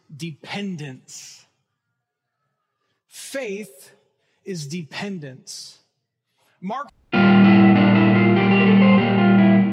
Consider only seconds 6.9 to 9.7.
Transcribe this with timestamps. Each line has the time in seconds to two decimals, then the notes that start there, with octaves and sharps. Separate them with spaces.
7.13 A#2 G3 A#3 F4
7.44 E4
7.75 A#2 G3 A#3 D4
7.95 E4
8.15 F4
8.36 A#2 G3 A#3 G4
8.51 G4
8.60 A#4
8.67 A4
8.82 C5
8.97 A#2 G3 A#3 G4
9.18 F4
9.38 E4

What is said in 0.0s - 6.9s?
dependence. Faith is dependence. Mark